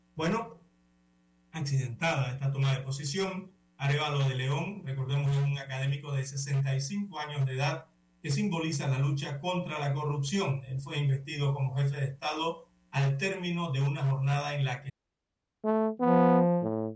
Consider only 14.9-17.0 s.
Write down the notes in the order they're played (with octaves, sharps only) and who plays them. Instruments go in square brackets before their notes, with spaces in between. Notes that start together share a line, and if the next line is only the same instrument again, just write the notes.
[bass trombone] A3
[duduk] F3 [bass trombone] B3
[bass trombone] A2